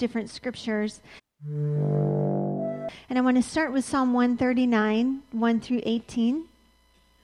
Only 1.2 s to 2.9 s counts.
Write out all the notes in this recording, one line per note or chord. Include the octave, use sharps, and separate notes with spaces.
D3
G1
E5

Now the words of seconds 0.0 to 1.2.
different scriptures.